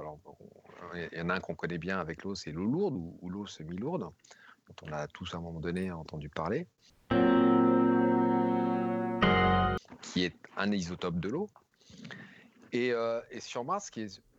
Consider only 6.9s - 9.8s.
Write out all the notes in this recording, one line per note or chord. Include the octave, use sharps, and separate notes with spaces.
A#2 F#3 C4
F#1 G#2 F#3 G#3 A#4 D#5 F#5 C6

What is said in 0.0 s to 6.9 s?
Alors, il y en a un qu'on connaît bien avec l'eau, c'est l'eau lourde ou, l'eau semi-lourde, dont on a tous à un moment donné entendu parler,